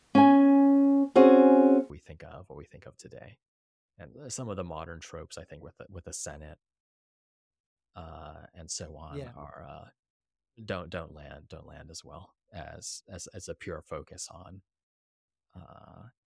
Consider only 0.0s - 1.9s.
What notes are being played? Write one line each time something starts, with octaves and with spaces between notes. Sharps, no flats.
C#4 G#5
C4 C#4 F#4 G#4